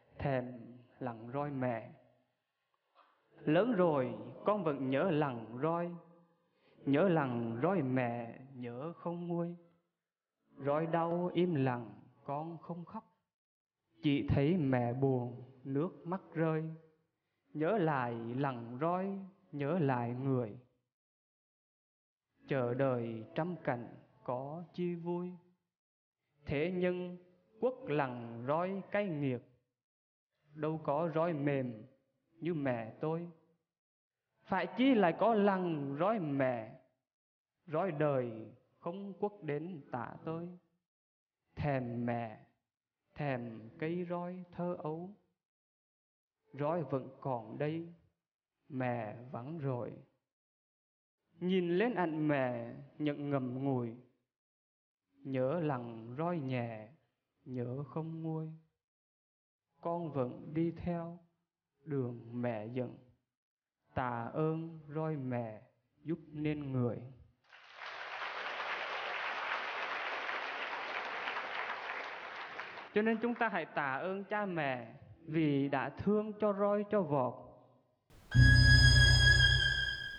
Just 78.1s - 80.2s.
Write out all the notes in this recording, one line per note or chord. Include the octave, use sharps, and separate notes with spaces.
F#1 B1 C3 G#6